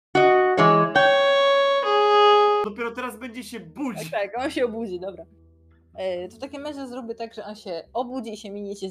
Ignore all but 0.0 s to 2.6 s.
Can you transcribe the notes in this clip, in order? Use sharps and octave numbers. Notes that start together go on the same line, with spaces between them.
F#4 D#5
E3 G#3 C#5
C#5 G5
G#4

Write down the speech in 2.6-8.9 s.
dopiero teraz będzie się budzić. Tak, on się obudzi, dobra. E, To w takim razie zrobię tak, że on się obudzi i się miniecie